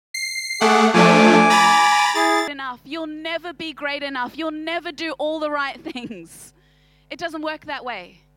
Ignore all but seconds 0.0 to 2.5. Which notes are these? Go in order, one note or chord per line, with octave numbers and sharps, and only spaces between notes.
C7
A3 G#4 F#5 D6
F3 A3 D4 G#5 D6
A#5 B5 A6
E4 G#4 A6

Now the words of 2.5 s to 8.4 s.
enough. You'll never be great enough. You'll never do all the right things. It doesn't work that way,